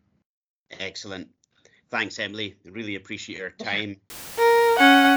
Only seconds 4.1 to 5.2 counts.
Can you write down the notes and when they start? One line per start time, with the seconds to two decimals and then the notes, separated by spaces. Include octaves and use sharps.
4.38 A#4
4.79 C#4 F#5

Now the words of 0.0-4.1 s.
Excellent. Thanks, Emily. Really appreciate your time.